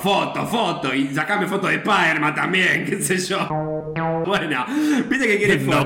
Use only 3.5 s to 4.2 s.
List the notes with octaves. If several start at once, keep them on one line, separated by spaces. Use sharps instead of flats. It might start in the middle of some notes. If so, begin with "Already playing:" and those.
Already playing: D#3
E3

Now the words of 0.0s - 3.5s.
Foto, foto, y sacame foto de Spiderman también, qué sé yo.